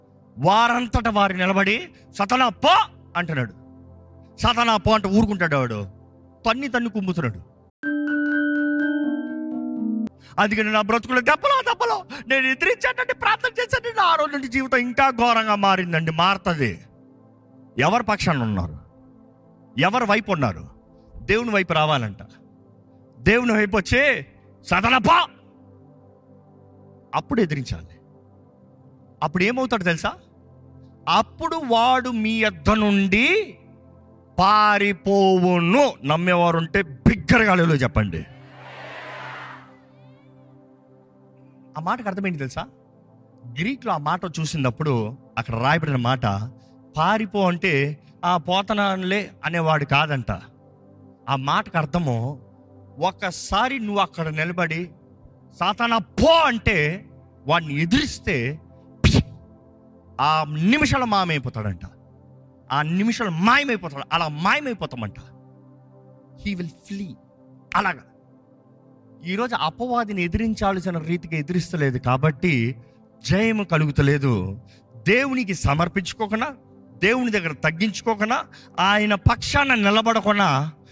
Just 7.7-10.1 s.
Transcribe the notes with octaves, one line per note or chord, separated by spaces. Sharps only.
D4 G6
D4 F#6
F#6
D4 G6
D4 F#6
D#4 G6
B3
D#4
B3
A3